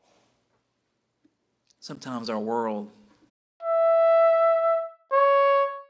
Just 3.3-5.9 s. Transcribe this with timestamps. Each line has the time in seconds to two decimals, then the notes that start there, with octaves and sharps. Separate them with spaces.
3.63 E5
5.12 C#5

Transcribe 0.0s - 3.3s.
Sometimes our world